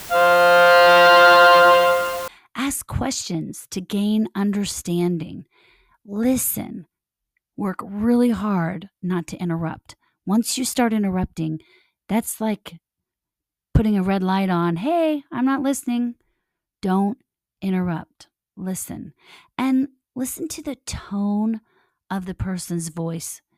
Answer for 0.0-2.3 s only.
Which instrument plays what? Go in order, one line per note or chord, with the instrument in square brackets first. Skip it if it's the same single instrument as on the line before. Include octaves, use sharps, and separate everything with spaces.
[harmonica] C5 F5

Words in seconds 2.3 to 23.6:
Ask questions to gain understanding. Listen. Work really hard not to interrupt. Once you start interrupting, that's like putting a red light on. Hey, I'm not listening. Don't interrupt. Listen. And listen to the tone of the person's voice